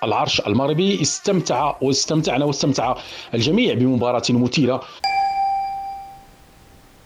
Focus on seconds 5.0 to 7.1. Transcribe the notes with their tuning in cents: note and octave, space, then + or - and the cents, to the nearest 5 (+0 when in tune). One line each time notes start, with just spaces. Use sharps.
G5 +5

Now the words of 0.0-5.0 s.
العرش المغربي. استمتع واستمتعنا واستمتع الجميع بمباراة مثيرة